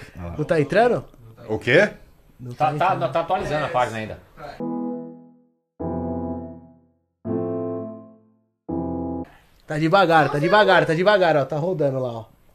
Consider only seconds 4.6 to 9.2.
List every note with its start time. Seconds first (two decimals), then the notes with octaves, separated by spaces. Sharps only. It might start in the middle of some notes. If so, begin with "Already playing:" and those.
Already playing: E3 G#3 B3
5.79 F2 C3 E3 B3 E4
7.25 A2 F3 A3 C4
8.68 F2 C3 E3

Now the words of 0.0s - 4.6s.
Não tá entrando? O quê? Não Tá, tá, tá, entrando. tá atualizando a página ainda.